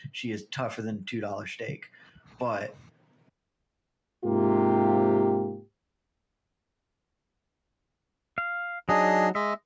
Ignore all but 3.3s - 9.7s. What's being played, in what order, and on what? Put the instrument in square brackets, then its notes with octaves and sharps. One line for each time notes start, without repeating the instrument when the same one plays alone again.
[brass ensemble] G#2 C3 A#3 F4 G4
[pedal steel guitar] F5
[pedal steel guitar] F#3 D#4 [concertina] D4 G#4 D#5
[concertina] G#3 D#5 [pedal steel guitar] E5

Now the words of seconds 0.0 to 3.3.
she is tougher than two dollar steak. But